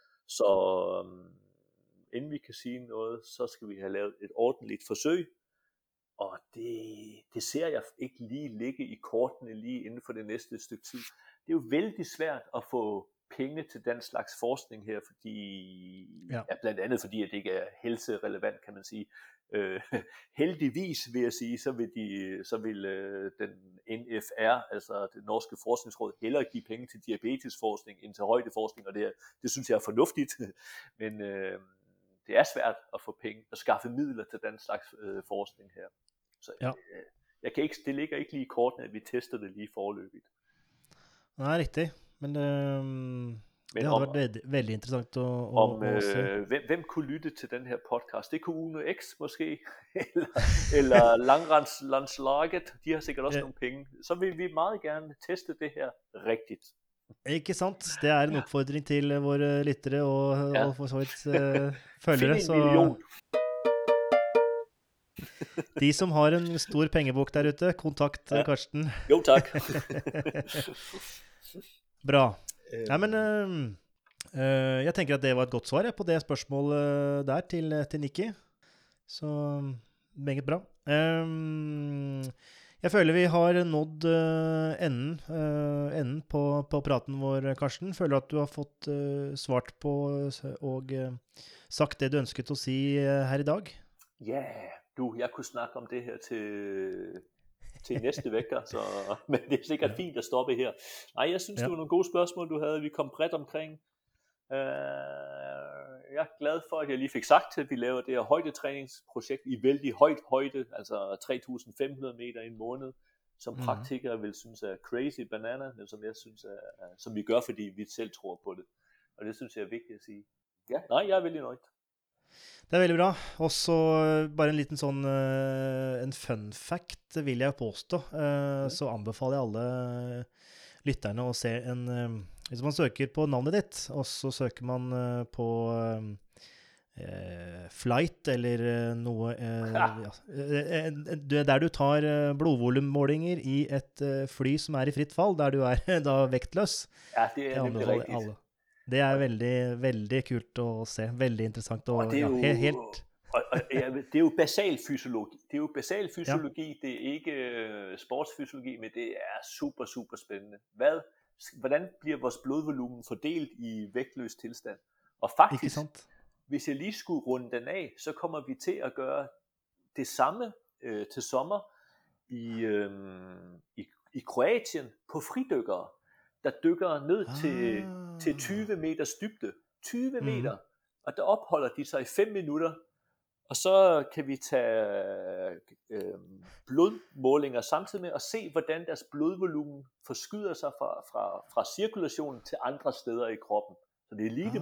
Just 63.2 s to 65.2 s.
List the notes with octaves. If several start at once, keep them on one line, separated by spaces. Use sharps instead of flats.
B4 D#5
A#4 D5
A#4 D5
D5 F5
A#4 D5